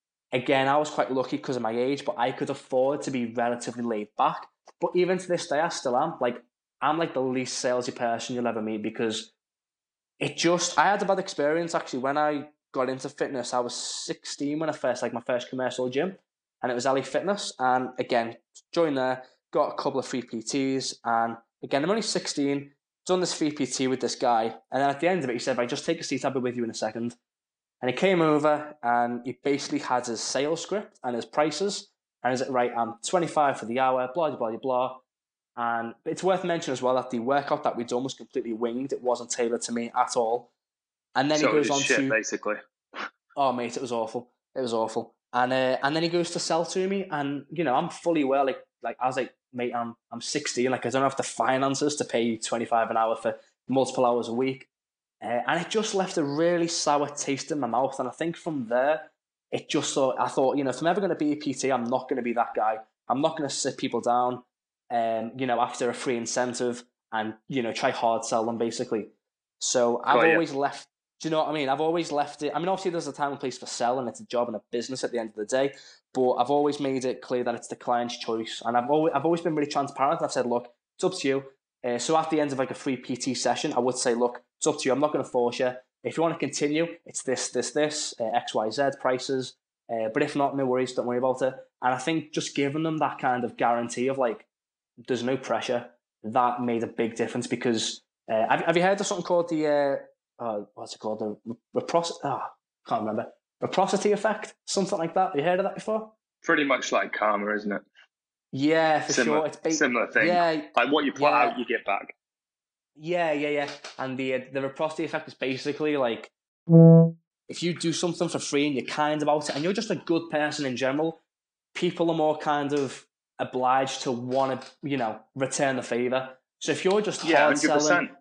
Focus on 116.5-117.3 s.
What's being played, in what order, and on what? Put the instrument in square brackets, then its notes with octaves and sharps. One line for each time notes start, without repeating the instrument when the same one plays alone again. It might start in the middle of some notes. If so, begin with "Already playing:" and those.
[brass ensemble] E3